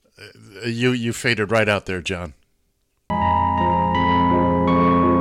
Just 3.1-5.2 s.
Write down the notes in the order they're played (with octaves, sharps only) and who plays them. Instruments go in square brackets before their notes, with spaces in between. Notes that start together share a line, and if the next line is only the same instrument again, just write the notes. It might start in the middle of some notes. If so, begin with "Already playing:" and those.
Already playing: [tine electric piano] F2 F3 G#3 D#5 G#5 A#5 B5
F2 A#5
F3 G#3 A#5
F2 B5
F3 G#3
F2 C#6
F3 G#3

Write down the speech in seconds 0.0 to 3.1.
you you faded right out there, John.